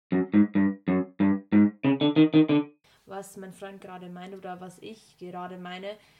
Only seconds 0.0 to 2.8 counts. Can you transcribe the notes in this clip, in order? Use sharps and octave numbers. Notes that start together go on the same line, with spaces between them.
F#2
G#2
G2
F#2
G2
G#2
C#3
D3
D#3
D#3
D3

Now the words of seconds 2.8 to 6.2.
was mein Freund gerade meint oder was ich gerade meine.